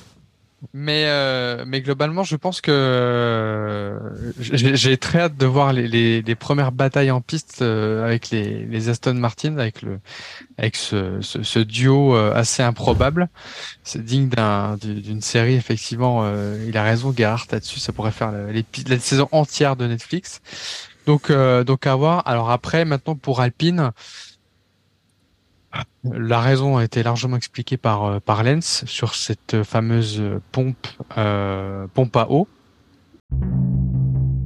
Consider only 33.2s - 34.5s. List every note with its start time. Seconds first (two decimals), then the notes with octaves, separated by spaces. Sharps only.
33.32 C2
33.42 F#3
33.52 C3
33.73 C2
33.94 C3
34.14 C2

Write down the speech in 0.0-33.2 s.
Mais euh, mais globalement, je pense que euh, j'ai très hâte de voir les, les, les premières batailles en piste euh, avec les, les Aston Martin, avec le avec ce, ce, ce duo euh, assez improbable. C'est digne d'un du- d'une série effectivement. il a raison, Gerhardt là-dessus. Ça pourrait faire la, la saison entière de Netflix. Donc donc à voir. Alors après, maintenant pour Alpine. La raison a été largement expliquée par euh, par Lens sur cette fameuse pompe euh, pompe à eau.